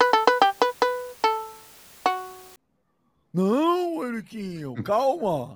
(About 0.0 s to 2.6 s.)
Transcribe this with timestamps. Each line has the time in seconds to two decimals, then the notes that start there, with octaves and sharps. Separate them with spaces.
0.01 B4
0.13 A4
0.27 B4
0.42 G4
0.62 B4
0.82 B4
1.24 A4
2.06 F#4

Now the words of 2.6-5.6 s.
Não, Euriquinho, calma.